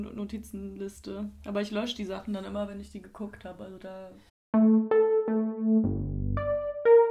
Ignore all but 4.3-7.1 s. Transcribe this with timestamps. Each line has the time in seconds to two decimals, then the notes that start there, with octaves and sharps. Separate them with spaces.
4.54 A3
4.91 A4
5.28 A3
5.84 G1
6.37 D5
6.85 A#4